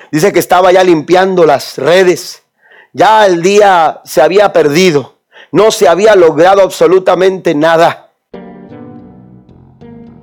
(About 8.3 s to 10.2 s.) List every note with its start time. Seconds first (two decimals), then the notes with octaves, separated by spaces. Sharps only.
8.34 D2 F#3 G3 A#3
8.69 G2 A#2 D3 B3
8.99 B1
9.49 F1
9.81 G#1 A#3
10.07 E1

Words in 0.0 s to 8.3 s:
Dice que estaba ya limpiando las redes. Ya el día se había perdido. No se había logrado absolutamente nada.